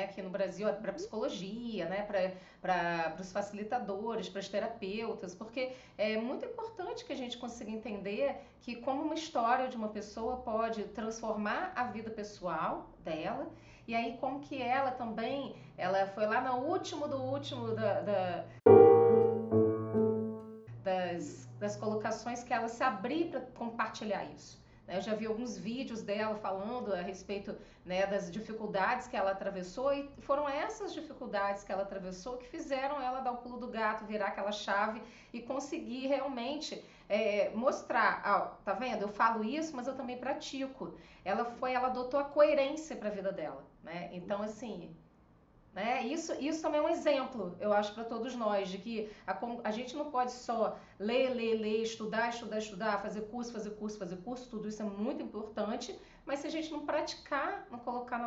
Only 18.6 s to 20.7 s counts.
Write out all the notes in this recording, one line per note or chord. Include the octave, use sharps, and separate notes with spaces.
A2 G4 A#4
A3
A2
A3